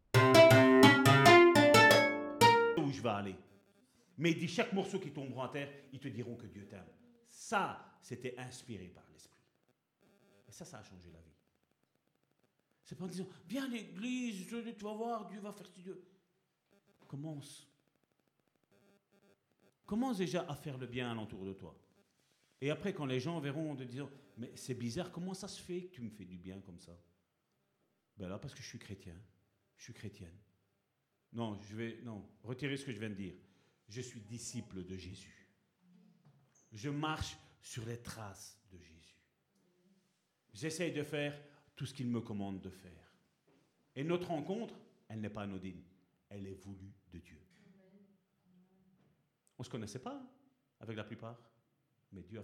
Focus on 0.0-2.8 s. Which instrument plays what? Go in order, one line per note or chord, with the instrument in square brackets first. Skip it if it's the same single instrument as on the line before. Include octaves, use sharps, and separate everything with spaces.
[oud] C3
E4
C3
C#4
C#3
F4
D4
A4
C#5
A#4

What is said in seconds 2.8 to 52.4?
où je vais aller. Mais dit, chaque morceau qui tombera en terre, ils te diront que Dieu t'aime. Ça, c'était inspiré par l'Esprit. Et ça, ça a changé la vie. C'est pas en disant, viens à l'église, tu vas voir, Dieu va faire ce Dieu. Commence. Commence déjà à faire le bien alentour de toi. Et après, quand les gens verront, de dire, mais c'est bizarre, comment ça se fait que tu me fais du bien comme ça? Ben là, parce que je suis chrétien. Je suis chrétienne. Non, je vais, non, retirez ce que je viens de dire. Je suis disciple de Jésus. Je marche sur les traces de Jésus. J'essaye de faire tout ce qu'il me commande de faire. Et notre rencontre, elle n'est pas anodine. Elle est voulue de Dieu. On ne se connaissait pas hein, avec la plupart. Mais Dieu a